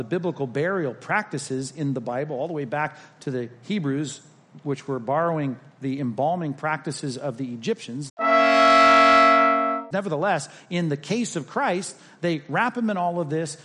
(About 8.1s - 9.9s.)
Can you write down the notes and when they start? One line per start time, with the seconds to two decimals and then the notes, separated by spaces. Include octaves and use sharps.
8.20 A#3 C#4 E5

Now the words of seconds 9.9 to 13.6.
Nevertheless, in the case of Christ, they wrap him in all of this.